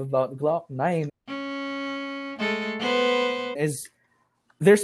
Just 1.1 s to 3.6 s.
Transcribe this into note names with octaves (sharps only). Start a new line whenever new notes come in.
C#4
G#3 A3 A4
B3 B4 C5